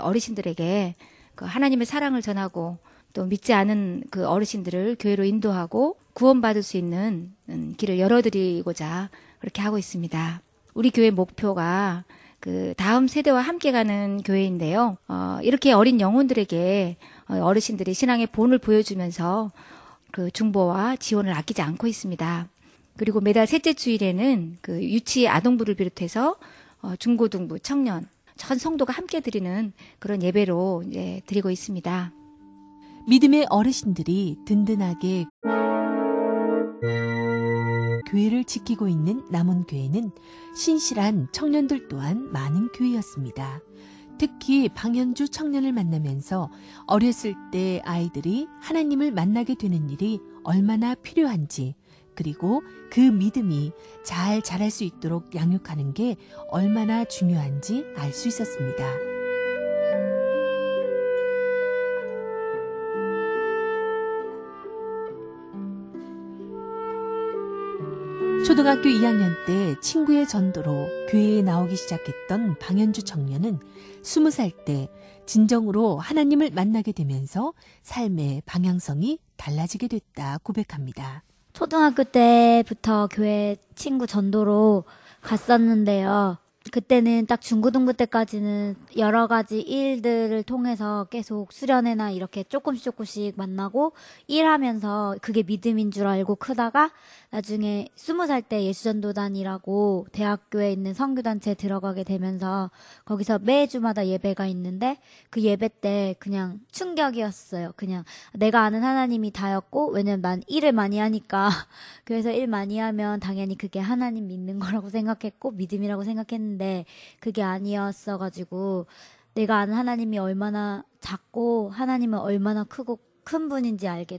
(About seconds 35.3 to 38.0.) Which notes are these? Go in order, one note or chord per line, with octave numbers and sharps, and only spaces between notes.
A3 C#4 D#4 A#4
A#2 A#4 B6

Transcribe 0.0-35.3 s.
어르신들에게 그 하나님의 사랑을 전하고 또 믿지 않은 그 어르신들을 교회로 인도하고 구원받을 수 있는 음, 길을 열어드리고자 그렇게 하고 있습니다. 우리 교회 목표가 그 다음 세대와 함께 가는 교회인데요. 어, 이렇게 어린 영혼들에게 어, 어르신들이 신앙의 본을 보여주면서 그 중보와 지원을 아끼지 않고 있습니다. 그리고 매달 셋째 주일에는 그 유치 아동부를 비롯해서 어, 중고등부, 청년, 전 성도가 함께 드리는 그런 예배로 이제 드리고 있습니다. 믿음의 어르신들이 든든하게